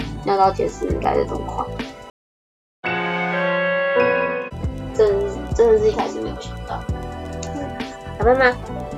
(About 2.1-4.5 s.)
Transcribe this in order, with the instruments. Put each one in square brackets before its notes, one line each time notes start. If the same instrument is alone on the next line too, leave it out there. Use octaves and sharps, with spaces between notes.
[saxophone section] C#3 G#3 F#5 [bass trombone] F3 [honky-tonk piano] G#6 C#7 E7
[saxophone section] G3 C5 C#5
[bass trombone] F2 [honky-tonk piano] B3 D#7